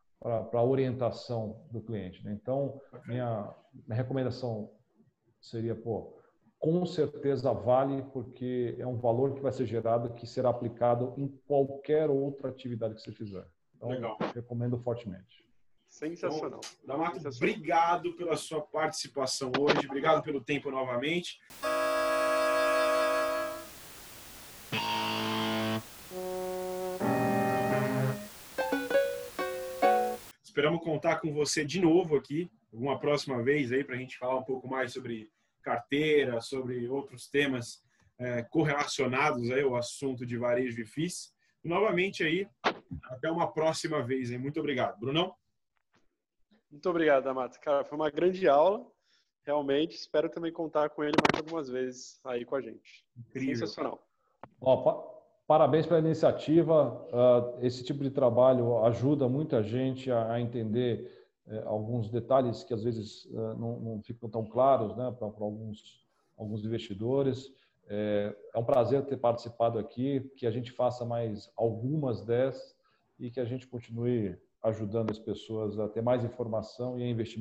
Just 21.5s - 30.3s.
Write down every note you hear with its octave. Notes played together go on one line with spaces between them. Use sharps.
C#4 E4 B4 D#5
A2 A#5
F#3
E1 A#1 G#2 G3 C#4 D#5
C3 G#3
C5 A5
C#4 B4
B4 C#5
F#4 C5
A3 F#4 B4 C#5 F#5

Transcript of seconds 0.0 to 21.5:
a orientação do cliente. Né? Então, minha, minha recomendação seria, pô, com certeza vale, porque é um valor que vai ser gerado que será aplicado em qualquer outra atividade que você fizer. Então, Legal. recomendo fortemente. Sensacional. Então, Damato, Sensacional. obrigado pela sua participação hoje, obrigado pelo tempo novamente.